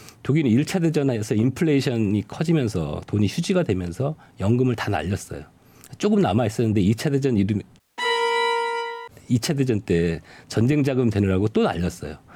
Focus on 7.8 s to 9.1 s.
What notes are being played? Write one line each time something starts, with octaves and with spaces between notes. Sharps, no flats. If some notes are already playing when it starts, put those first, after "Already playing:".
A#4 B5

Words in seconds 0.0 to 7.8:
독일은 1차 대전에서 인플레이션이 커지면서 돈이 휴지가 되면서 연금을 다 날렸어요. 조금 남아 있었는데 2차 대전 이름